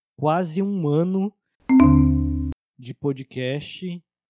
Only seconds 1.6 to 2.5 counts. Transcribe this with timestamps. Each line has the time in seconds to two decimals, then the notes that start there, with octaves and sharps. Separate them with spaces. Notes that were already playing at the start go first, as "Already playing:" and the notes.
1.69 C4
1.80 D#2 D3 D4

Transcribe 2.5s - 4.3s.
de podcast